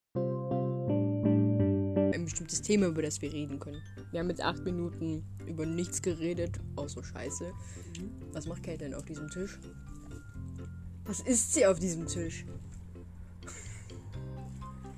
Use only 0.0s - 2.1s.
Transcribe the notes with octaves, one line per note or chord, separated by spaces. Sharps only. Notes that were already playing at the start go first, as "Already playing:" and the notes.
C3 G3 F4 C5
C3 G3 F4 C5
A2 G3 D4
A2 G3 D4
G2 G3 D4
G3 D4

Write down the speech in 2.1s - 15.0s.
ein bestimmtes Thema, über das wir reden können. Wir haben jetzt acht Minuten über nichts geredet, außer Scheiße. Was macht Kate denn auf diesem Tisch? Was isst sie auf diesem Tisch?